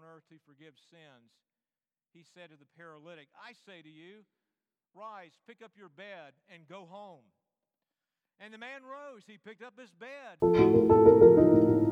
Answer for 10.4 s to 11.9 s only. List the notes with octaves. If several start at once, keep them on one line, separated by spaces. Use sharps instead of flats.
F3 A4
A2 F#4
A2 A#4
A2 A4
A2 A#4
F3 A#4
F3 D#4
A2
A2